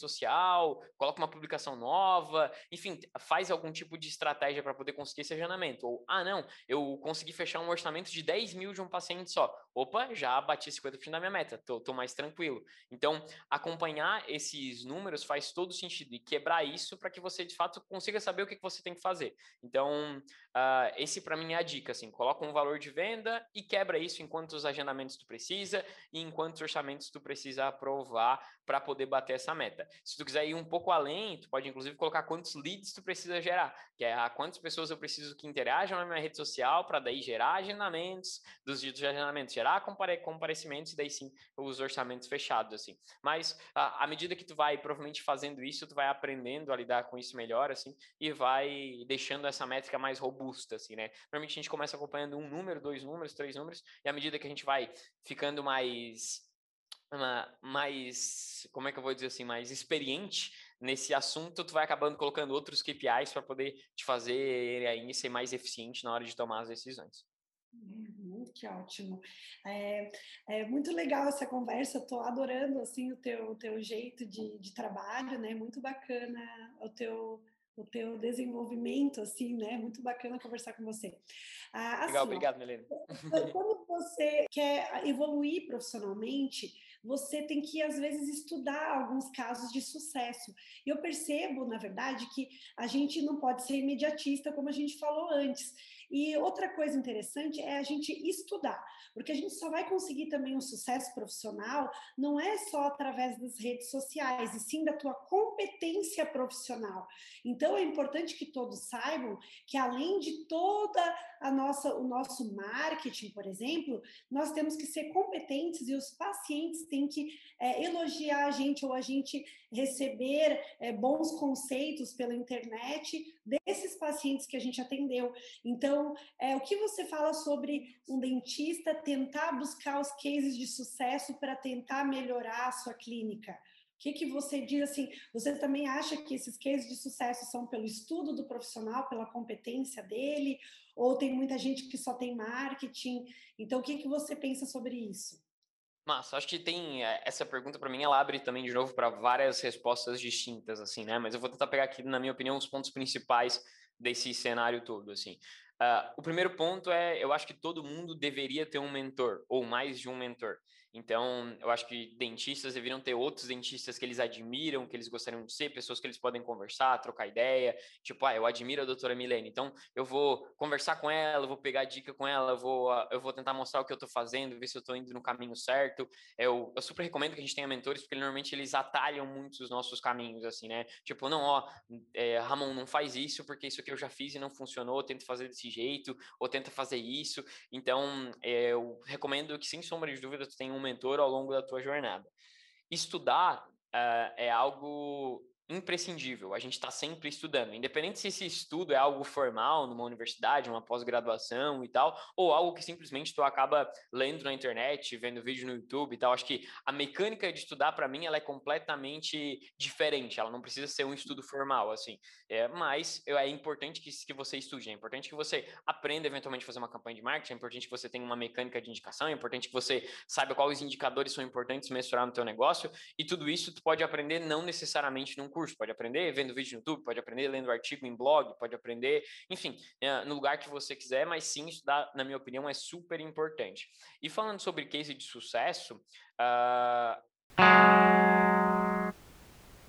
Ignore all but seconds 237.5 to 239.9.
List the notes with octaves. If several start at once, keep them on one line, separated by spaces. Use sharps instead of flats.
F#3 G#3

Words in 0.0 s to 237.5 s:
social, coloca uma publicação nova, enfim, faz algum tipo de estratégia para poder conseguir esse agendamento. Ou, ah, não, eu consegui fechar um orçamento de 10 mil de um paciente só. Opa, já bati 50% da minha meta, tô, tô mais tranquilo. Então, acompanhar esses números faz todo sentido e quebrar isso para que você de fato consiga saber o que, você tem que fazer. Então, uh, esse para mim é a dica, assim, coloca um valor de venda e quebra isso em quantos agendamentos tu precisa e em quantos orçamentos tu precisa aprovar para poder bater essa meta. Se tu quiser ir um pouco além, tu pode inclusive colocar quantos leads tu precisa gerar, que é a quantas pessoas eu preciso que interajam na minha rede social para daí gerar agendamentos, dos dias de agendamento, gerar compare comparecimentos e daí sim os orçamentos fechados, assim. Mas à medida que tu vai provavelmente fazendo isso, tu vai aprendendo a lidar com isso melhor, assim, e vai deixando essa métrica mais robusta, assim, né? Normalmente a gente começa acompanhando um número, dois números, três números, e à medida que a gente vai ficando mais mais, como é que eu vou dizer assim, mais experiente nesse assunto, tu vai acabando colocando outros KPIs para poder te fazer aí ser mais eficiente na hora de tomar as decisões. Uhum, que ótimo. É, é muito legal essa conversa, estou adorando assim o teu, teu jeito de, de trabalho, né? Muito bacana o teu o teu desenvolvimento, assim, né? Muito bacana conversar com você. Ah, assim, Legal, obrigado, Melena. Quando você quer evoluir profissionalmente, você tem que, às vezes, estudar alguns casos de sucesso. E eu percebo, na verdade, que a gente não pode ser imediatista, como a gente falou antes. E outra coisa interessante é a gente estudar, porque a gente só vai conseguir também um sucesso profissional não é só através das redes sociais, e sim da tua competência profissional. Então é importante que todos saibam que além de toda a nossa o nosso marketing, por exemplo, nós temos que ser competentes e os pacientes têm que é, elogiar a gente ou a gente receber é, bons conceitos pela internet desses pacientes que a gente atendeu. Então é, o que você fala sobre um dentista tentar buscar os cases de sucesso para tentar melhorar a sua clínica? O que, que você diz assim? Você também acha que esses cases de sucesso são pelo estudo do profissional, pela competência dele? Ou tem muita gente que só tem marketing? Então, o que, que você pensa sobre isso? Massa, acho que tem é, essa pergunta para mim, ela abre também de novo para várias respostas distintas, assim, né? Mas eu vou tentar pegar aqui, na minha opinião, os pontos principais desse cenário todo, assim. Uh, o primeiro ponto é, eu acho que todo mundo deveria ter um mentor, ou mais de um mentor. Então, eu acho que dentistas deveriam ter outros dentistas que eles admiram, que eles gostariam de ser, pessoas que eles podem conversar, trocar ideia. Tipo, ah, eu admiro a doutora Milene, então eu vou conversar com ela, vou pegar dica com ela, vou, eu vou tentar mostrar o que eu estou fazendo, ver se eu estou indo no caminho certo. Eu, eu super recomendo que a gente tenha mentores, porque normalmente eles atalham muito os nossos caminhos, assim, né? Tipo, não, ó, é, Ramon, não faz isso, porque isso aqui eu já fiz e não funcionou, tento fazer desse jeito, ou tenta fazer isso. Então, é, eu recomendo que, sem sombra de dúvida, tu tenha um mentor ao longo da tua jornada. Estudar uh, é algo imprescindível. A gente está sempre estudando, independente se esse estudo é algo formal numa universidade, uma pós-graduação e tal, ou algo que simplesmente tu acaba lendo na internet, vendo vídeo no YouTube e tal. Acho que a mecânica de estudar para mim ela é completamente diferente. Ela não precisa ser um estudo formal assim. É, mas é importante que, que você estude, é importante que você aprenda eventualmente a fazer uma campanha de marketing, é importante que você tenha uma mecânica de indicação, é importante que você saiba quais indicadores são importantes mensurar no teu negócio e tudo isso tu pode aprender não necessariamente num curso curso, pode aprender vendo vídeo no YouTube, pode aprender lendo artigo em blog, pode aprender, enfim, é, no lugar que você quiser, mas sim, estudar, na minha opinião, é super importante. E falando sobre case de sucesso, uh,